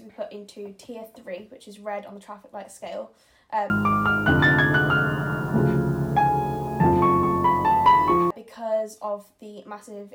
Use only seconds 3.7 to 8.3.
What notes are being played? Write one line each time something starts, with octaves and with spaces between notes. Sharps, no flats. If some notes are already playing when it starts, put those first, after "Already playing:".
Already playing: G#1 G#2 F3 F6
D6
F6
F1 F2 D3 F3 F#6
A6
G#6
F#6
F6
D2 C#3 F3
G#5
F#1 F2 F3 A5
C#6
C#6
B5
A5
B5
F3 C#6